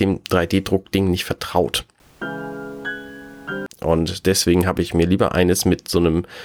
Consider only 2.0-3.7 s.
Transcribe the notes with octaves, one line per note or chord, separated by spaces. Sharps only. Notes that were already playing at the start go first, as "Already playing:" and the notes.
C#3 E3 G#3 F6 G6
F#6 G#6
D3 G3 C4 F6 G6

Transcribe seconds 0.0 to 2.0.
dem 3D-Druck-Ding nicht vertraut.